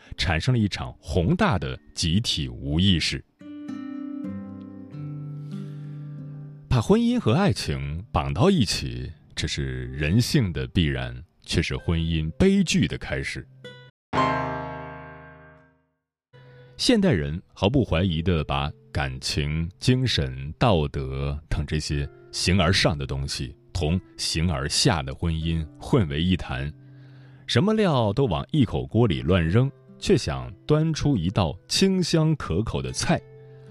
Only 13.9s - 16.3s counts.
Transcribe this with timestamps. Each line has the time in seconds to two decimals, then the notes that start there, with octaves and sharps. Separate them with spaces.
14.13 D#2 C3 C6